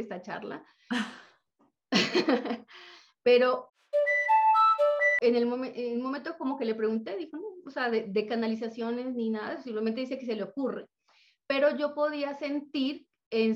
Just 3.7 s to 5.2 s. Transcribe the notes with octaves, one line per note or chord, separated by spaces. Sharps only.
D5
B6
A5
E6
D5
B6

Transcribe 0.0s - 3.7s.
esta charla. Pero